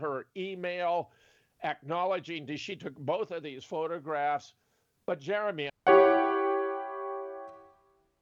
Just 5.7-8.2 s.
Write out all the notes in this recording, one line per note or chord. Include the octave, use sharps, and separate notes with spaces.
E4 G4 C#5 F#5